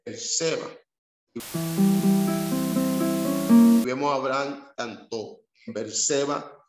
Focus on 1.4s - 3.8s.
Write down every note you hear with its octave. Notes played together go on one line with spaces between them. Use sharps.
E3
G3
G3
E4
C4
C4
E4
C#4
A#3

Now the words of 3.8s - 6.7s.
vemos a Abraham tanto en Berseba